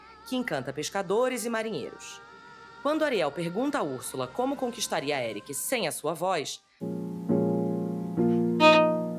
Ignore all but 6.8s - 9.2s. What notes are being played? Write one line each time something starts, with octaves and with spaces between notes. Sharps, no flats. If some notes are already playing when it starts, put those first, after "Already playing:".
Already playing: A#2 F3 G#3 C#4 G#4
A#2 F3 G#3 C#4 G#4
A#2 F3 A#3 F4
D#4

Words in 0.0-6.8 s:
que encanta pescadores e marinheiros. Quando Ariel pergunta a Úrsula como conquistaria Eric sem a sua voz,